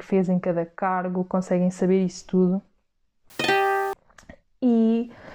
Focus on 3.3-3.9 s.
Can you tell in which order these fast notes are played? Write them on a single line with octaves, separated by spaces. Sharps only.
D#5 A5 G4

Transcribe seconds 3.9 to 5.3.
E